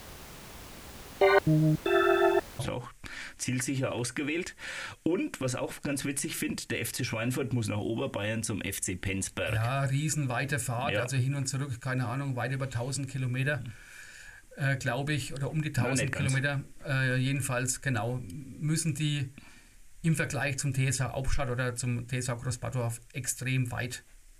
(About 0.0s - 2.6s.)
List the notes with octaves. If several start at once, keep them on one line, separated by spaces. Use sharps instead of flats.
G4 D5 F#5 A#5 C6
D#3
F4 G4 E5 A5